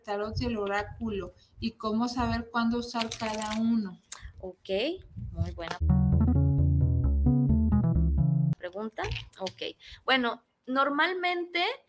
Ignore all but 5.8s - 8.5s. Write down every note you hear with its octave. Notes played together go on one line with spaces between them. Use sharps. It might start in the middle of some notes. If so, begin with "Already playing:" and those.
Already playing: D#2
C#3 F#3
E2
A3
B3
C#3 C#4
E2
B2
C#2
C#3 B3
D#2 A3
B2 G#3
E3
C#2 E3
C#3 E3